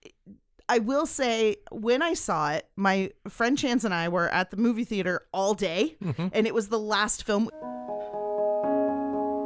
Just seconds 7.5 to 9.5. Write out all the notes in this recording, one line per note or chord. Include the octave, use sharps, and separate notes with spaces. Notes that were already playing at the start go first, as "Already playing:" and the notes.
Already playing: D#4
B3
G#3
G#3
G#3
G#3 C#4
G#3
G#3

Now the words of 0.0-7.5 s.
I will say when I saw it, my friend Chance and I were at the movie theater all day, Mm-hmm. and it was the last film.